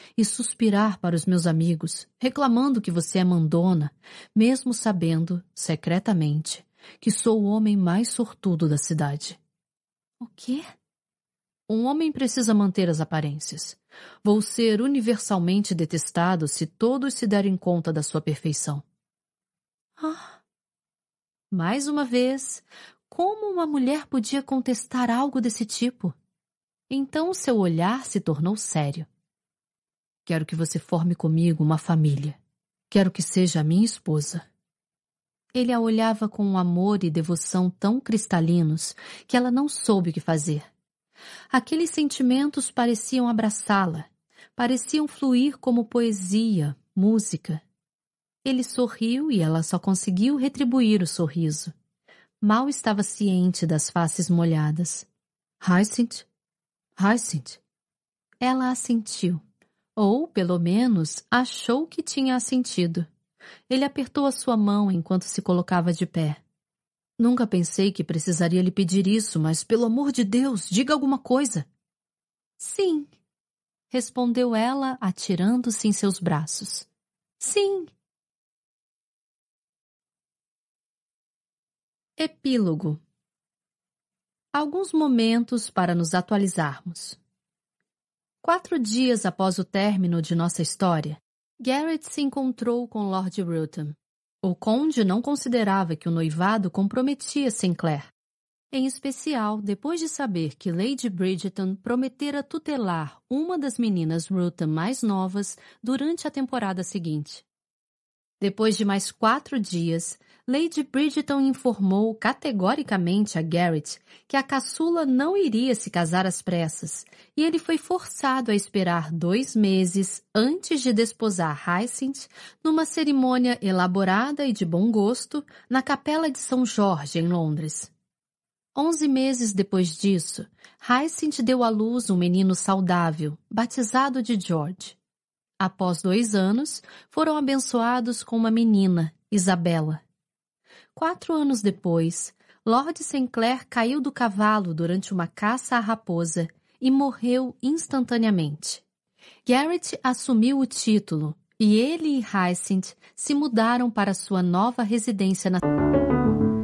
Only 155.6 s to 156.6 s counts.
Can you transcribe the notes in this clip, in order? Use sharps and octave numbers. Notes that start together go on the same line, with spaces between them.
D3 D4
D2 D4
D2 C#4
D3 B3
A2 A3
A2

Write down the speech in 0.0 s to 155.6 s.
e suspirar para os meus amigos, reclamando que você é mandona, mesmo sabendo, secretamente, que sou o homem mais sortudo da cidade. O quê? Um homem precisa manter as aparências. Vou ser universalmente detestado se todos se derem conta da sua perfeição. Ah. Mais uma vez, como uma mulher podia contestar algo desse tipo? Então seu olhar se tornou sério. Quero que você forme comigo uma família. Quero que seja minha esposa. Ele a olhava com um amor e devoção tão cristalinos que ela não soube o que fazer. Aqueles sentimentos pareciam abraçá-la, pareciam fluir como poesia, música. Ele sorriu e ela só conseguiu retribuir o sorriso. Mal estava ciente das faces molhadas. Hyacinth, Hyacinth. Ela assentiu. Ou, pelo menos, achou que tinha assentido. Ele apertou a sua mão enquanto se colocava de pé. Nunca pensei que precisaria lhe pedir isso, mas pelo amor de Deus, diga alguma coisa. Sim, respondeu ela, atirando-se em seus braços. Sim. Epílogo Alguns momentos para nos atualizarmos. Quatro dias após o término de nossa história, Garrett se encontrou com Lord Rutham. O conde não considerava que o noivado comprometia Sinclair. Em especial, depois de saber que Lady Bridgeton prometera tutelar uma das meninas Rutham mais novas durante a temporada seguinte. Depois de mais quatro dias, Lady Bridgeton informou categoricamente a Garrett que a caçula não iria se casar às pressas, e ele foi forçado a esperar dois meses antes de desposar Hyacinth numa cerimônia elaborada e de bom gosto na Capela de São Jorge, em Londres. Onze meses depois disso, Hyacinth deu à luz um menino saudável, batizado de George. Após dois anos, foram abençoados com uma menina, Isabela. Quatro anos depois, Lord Sinclair caiu do cavalo durante uma caça à raposa e morreu instantaneamente. Garrett assumiu o título e ele e Hyacinth se mudaram para sua nova residência na